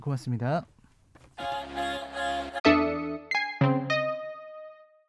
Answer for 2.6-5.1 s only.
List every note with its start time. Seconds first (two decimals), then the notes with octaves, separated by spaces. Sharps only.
2.64 E2 D4 A4 E5 D#6 C#7
3.31 G#5 C7
3.61 C#3 C4
3.90 D#5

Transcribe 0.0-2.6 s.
고맙습니다.